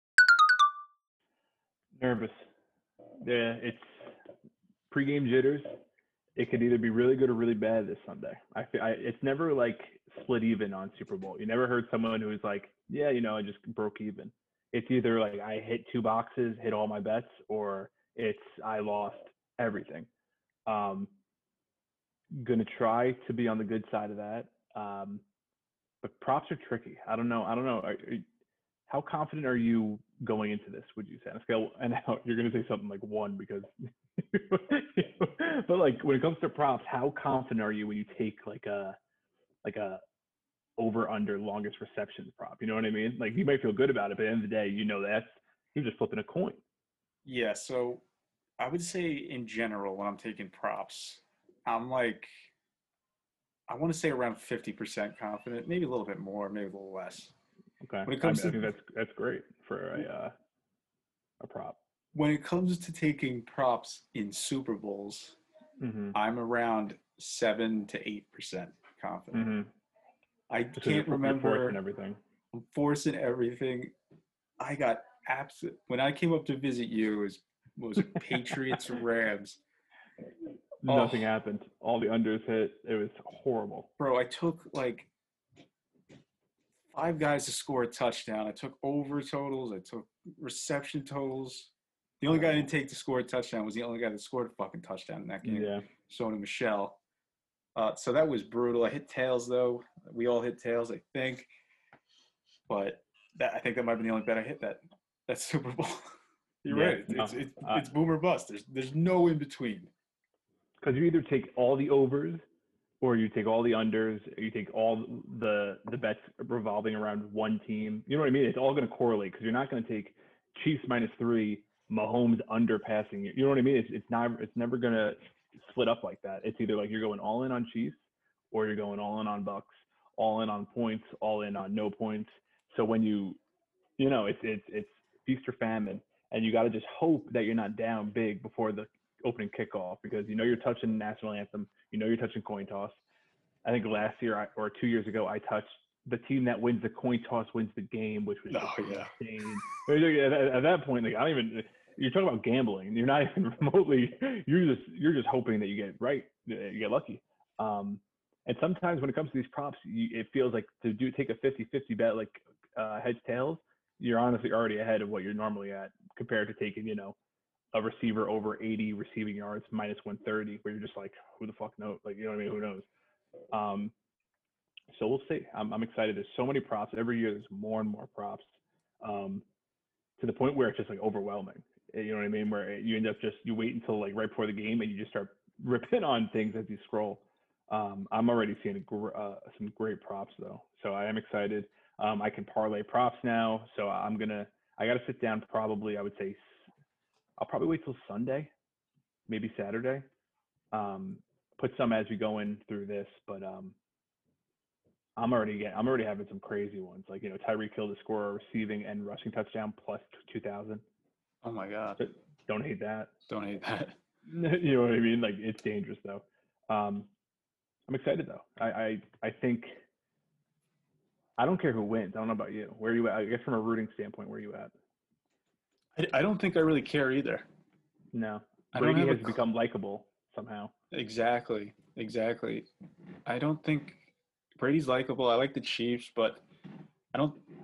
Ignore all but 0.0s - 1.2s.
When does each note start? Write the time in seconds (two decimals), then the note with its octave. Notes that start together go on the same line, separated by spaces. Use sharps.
0.18 F#6
0.28 F6
0.39 D#6
0.49 F#6
0.59 D6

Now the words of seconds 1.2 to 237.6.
Nervous. Yeah, it's pregame jitters. It could either be really good or really bad this Sunday. I, feel, I it's never like split even on Super Bowl. You never heard someone who's like, yeah, you know, I just broke even. It's either like I hit two boxes, hit all my bets, or it's I lost everything. Um, gonna try to be on the good side of that. Um, but props are tricky. I don't know. I don't know. Are, are, how confident are you going into this? Would you say on a scale? And now you're to say something like one because, but like when it comes to props, how confident are you when you take like a like a over under longest receptions prop? You know what I mean? Like you might feel good about it, but at the end of the day, you know that's you're just flipping a coin. Yeah, so I would say in general, when I'm taking props, I'm like, I want to say around 50% confident, maybe a little bit more, maybe a little less. Okay, When it comes I, to- mean, I think that's that's great for a uh, a prop. When it comes to taking props in Super Bowls, Mm-hmm. I'm around 7 to 8% confident. Mm-hmm. I can't remember. and everything. I'm forcing everything. I got absolute. When I came up to visit you, it was, was it Patriots Rams? Oh. Nothing Oh. happened. All the unders hit. It was horrible. bro, I took like five guys to score a touchdown. I took over totals. I took reception totals. The only guy I didn't take to score a touchdown was the only guy that scored a fucking touchdown in that game, Yeah. Sony Michel. Uh, so that was brutal. I hit tails though. We all hit tails, I think. But that I think that might have been the only bet I hit that that Super Bowl. You're Yeah, right. It's, no, it's, it's, I- it's boom or bust. There's there's no in between. because you either take all the overs or you take all the unders you take all the the bets revolving around one team you know what i mean it's all going to correlate because you're not going to take chiefs minus three mahomes under passing you know what i mean it's, it's not it's never going to split up like that it's either like you're going all in on chiefs or you're going all in on bucks all in on points all in on no points so when you you know it's it's it's feast or famine and you got to just hope that you're not down big before the opening kickoff because you know you're touching the national anthem, you know you're touching coin toss. I think last year I, or two years ago I touched the team that wins the coin toss wins the game, which was Oh, yeah. insane. At, at- at that point, like I don't even. You're talking about gambling. You're not even remotely. You're just you're just hoping that you get right, you get lucky. Um, and sometimes when it comes to these props, you, it feels like to do take a 50-50 bet like uh, heads tails. You're honestly already ahead of what you're normally at compared to taking you know a receiver over 80 receiving yards minus 130 where you're just like who the fuck knows like you know what i mean who knows um so we'll see i'm, I'm excited there's so many props every year there's more and more props um to the point where it's just like overwhelming you know what i mean where you end up just you wait until like right before the game and you just start ripping on things as you scroll um i'm already seeing gr- uh, some great props though so i am excited um i can parlay props now so i'm gonna i gotta sit down probably i would say I'll probably wait till Sunday, maybe Saturday. Um, put some as we go in through this, but um, I'm already getting, I'm already having some crazy ones. Like you know, Tyreek Hill to score a receiving and rushing touchdown plus two thousand. Oh my god, Don't hate that. don't hate that. you know what I mean? Like it's dangerous though. Um, I'm excited though. I, I I think I don't care who wins. I don't know about you. Where are you at? I guess from a rooting standpoint, where are you at? I, I don't think I really care either. No. Brady has a- become likable somehow. Exactly. Exactly. I don't think Brady's likable. I like the Chiefs, but I don't.